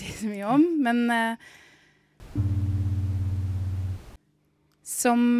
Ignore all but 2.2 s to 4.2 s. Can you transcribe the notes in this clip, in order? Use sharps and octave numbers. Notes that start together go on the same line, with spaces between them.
F#2 A2 D4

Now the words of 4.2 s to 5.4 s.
som